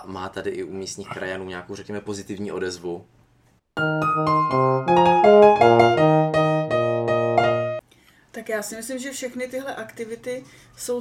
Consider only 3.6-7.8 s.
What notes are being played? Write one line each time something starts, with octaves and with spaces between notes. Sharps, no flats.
D#3 F6
D#6
D#3
C6
C3 C6
F3 G#5
A#5
G#5
G#3 F5
G#5
G#5
A#2 F5
F5
D#3 D#5
D#3 D#5
A#2 D#5
D#5
F5
D#5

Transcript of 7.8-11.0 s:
Tak já si myslím, že všechny tyhle aktivity jsou